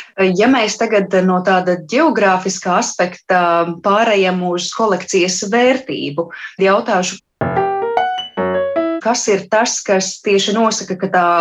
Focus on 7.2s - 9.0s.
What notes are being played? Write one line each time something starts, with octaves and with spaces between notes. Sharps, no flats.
F1
G4
A#4
F#5
F#7
F#2
C#5
E4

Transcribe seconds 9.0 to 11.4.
kas ir tas, kas tieši nosaka, ka tā